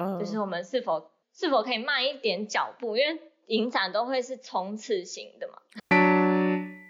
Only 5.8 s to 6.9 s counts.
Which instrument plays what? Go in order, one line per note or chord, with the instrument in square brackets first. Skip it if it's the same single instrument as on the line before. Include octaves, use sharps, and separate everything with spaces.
[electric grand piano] F#3 D4 A5 B6 D7